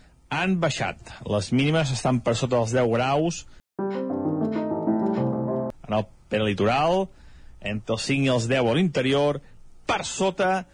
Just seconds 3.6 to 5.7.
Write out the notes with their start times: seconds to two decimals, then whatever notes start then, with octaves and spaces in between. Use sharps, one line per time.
3.79 G3
3.95 C4
4.10 G2
4.25 D#3
4.41 A3
4.56 D#4
4.70 A1
4.87 A2
5.02 G3
5.17 C2
5.33 C2
5.48 C3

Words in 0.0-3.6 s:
han baixat. Les mínimes estan per sota dels 10 graus